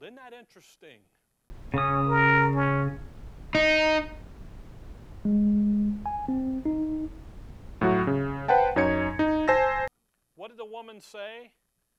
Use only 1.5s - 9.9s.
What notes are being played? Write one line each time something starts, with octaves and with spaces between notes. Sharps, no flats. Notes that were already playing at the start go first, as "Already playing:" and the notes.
C#3 C#4 D#6
A#4
C#4
D#4
G#3
G#5
C4
D#4
A2 F#3 F#4
C#3
B4 C5 F#5 G5 A5
F#2 D#4 C#5 G#6 C#7
D#4
C5 G#5 A5 E6 A#6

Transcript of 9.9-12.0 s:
What did the woman say?